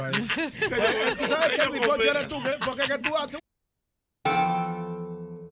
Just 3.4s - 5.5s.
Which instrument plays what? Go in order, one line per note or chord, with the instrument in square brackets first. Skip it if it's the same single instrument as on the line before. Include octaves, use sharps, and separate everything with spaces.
[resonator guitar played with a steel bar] E2 F3 A4 G5